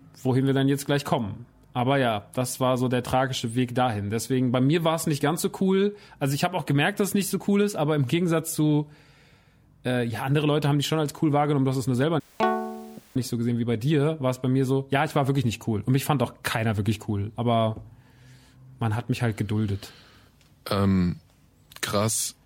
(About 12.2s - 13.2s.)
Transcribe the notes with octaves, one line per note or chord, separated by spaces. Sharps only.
A3 F#4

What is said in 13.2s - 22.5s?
nicht so gesehen wie bei dir, war es bei mir so, ja, ich war wirklich nicht cool. Und mich fand auch keiner wirklich cool. Aber man hat mich halt geduldet. Ähm, krass.